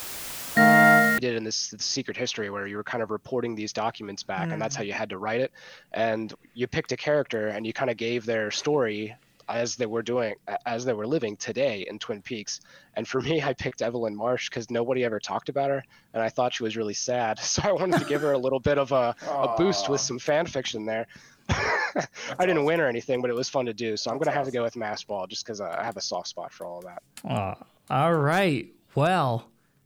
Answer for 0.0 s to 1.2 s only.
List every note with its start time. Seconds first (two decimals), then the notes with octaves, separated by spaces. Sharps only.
0.57 D#3 A3 F5 A#6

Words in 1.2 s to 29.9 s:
did in this, this secret history, where you were kind of reporting these documents back, and that's how you had to write it. And you picked a character, and you kind of gave their story as they were doing, as they were living today in Twin Peaks. And for me, I picked Evelyn Marsh because nobody ever talked about her, and I thought she was really sad. So I wanted to give her a little bit of a, a boost with some fan fiction there. I didn't win or anything, but it was fun to do. So I'm gonna have to go with Mass Ball just because uh, I have a soft spot for all of that. Aw, all right. Well,